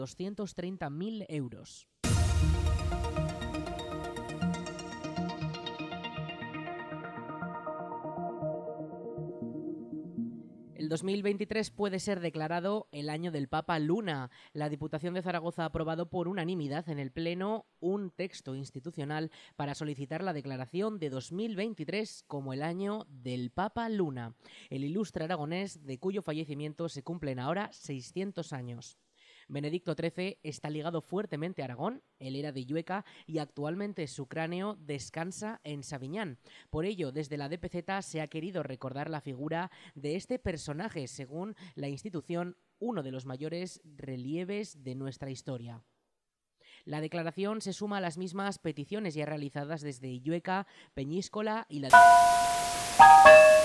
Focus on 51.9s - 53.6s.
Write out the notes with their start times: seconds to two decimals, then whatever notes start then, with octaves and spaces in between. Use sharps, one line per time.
51.93 F5 B5 F#6
52.99 G5 A#5 D#6 G#6
53.25 D#5 C#6 G#6 A6 E7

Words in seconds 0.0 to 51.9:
230.000 euros. El 2023 puede ser declarado el año del Papa Luna. La Diputación de Zaragoza ha aprobado por unanimidad en el Pleno un texto institucional para solicitar la declaración de 2023 como el año del Papa Luna, el ilustre aragonés de cuyo fallecimiento se cumplen ahora 600 años. Benedicto XIII está ligado fuertemente a Aragón, él era de Llueca y actualmente su cráneo descansa en Sabiñán. Por ello, desde la DPZ se ha querido recordar la figura de este personaje, según la institución, uno de los mayores relieves de nuestra historia. La declaración se suma a las mismas peticiones ya realizadas desde Illueca, Peñíscola y la